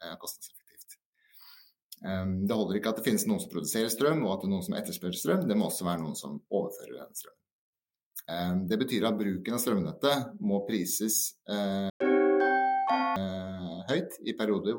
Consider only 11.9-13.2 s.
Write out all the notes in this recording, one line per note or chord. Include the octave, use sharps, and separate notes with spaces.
C4 D#4 G4 C#5
G5 G6
C4 F5 A5 C#6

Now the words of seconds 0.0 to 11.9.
kostnadseffektivt. Det holder ikke at det finnes noen som produserer strøm, og at det er noen som etterspør strøm. Det må også være noen som overfører den strømmen. Det betyr at bruken av strømnettet må prises